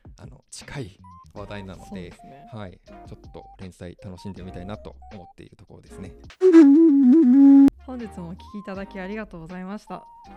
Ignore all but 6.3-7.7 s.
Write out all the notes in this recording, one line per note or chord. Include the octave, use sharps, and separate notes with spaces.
F#4
E4
C#4
E4
C#4
B3
E4
B3
C#4